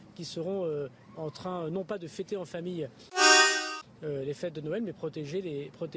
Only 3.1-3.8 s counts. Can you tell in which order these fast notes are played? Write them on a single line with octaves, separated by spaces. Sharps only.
F#4 G4 D#4